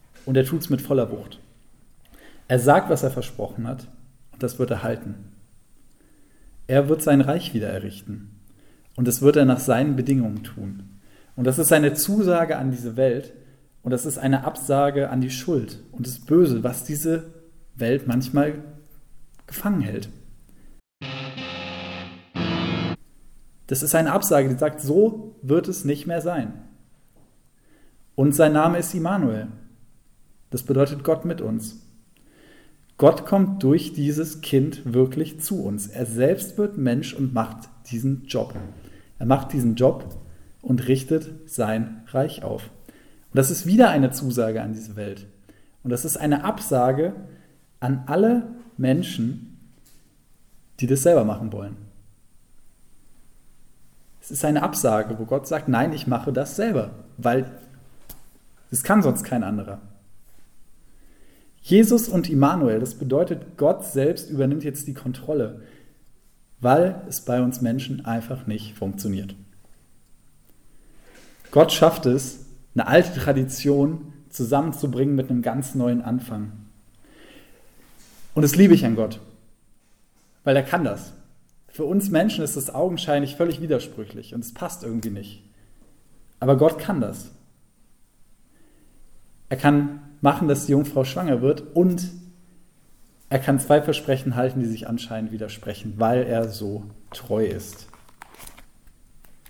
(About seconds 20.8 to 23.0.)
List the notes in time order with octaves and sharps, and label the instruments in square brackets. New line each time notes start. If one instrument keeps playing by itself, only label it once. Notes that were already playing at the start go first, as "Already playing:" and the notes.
[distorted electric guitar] C#3 C4
F#2 C4
[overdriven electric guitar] F2 A2 [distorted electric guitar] E3 E4